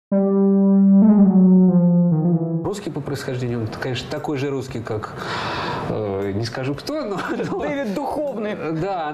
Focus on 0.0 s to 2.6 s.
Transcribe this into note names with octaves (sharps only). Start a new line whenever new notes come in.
G3
A3
G#3
G3
F#3
F3
D#3
F3
E3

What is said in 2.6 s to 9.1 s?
русский по происхождению. Он, конечно, такой же русский, как э, не скажу кто, но... Дэвид Духовный. Да,